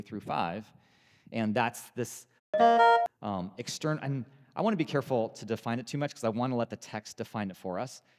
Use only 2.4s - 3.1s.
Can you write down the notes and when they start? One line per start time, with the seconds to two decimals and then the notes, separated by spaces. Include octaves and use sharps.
2.54 D#5
2.59 A#3 F5
2.78 A#4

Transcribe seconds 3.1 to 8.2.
um, external, and I want to be careful to define it too much because I want to let the text define it for us.